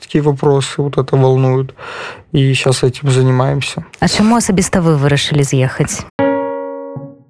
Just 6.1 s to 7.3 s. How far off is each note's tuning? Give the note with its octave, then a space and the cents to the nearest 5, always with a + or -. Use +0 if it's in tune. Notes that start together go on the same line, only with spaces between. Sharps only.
C#4 +0 A#4 +20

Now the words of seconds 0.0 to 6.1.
такие вопросы вот это волнуют. И сейчас этим занимаемся. А чему особисто вы вырашили съехать?